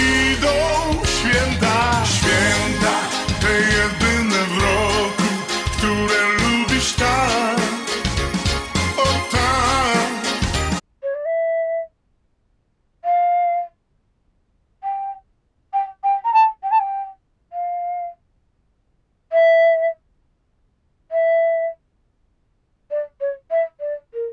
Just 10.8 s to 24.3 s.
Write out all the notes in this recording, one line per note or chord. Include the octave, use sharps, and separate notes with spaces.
C#5
D5
E5
F5
G5
G5
G5
A#5
A5
G5
A5
G5
F5
E5
E5
D5
C#5
E5
D5
A#4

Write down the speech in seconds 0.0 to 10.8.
idą Święta, te jedyne w roku Które lubisz tak. O tak.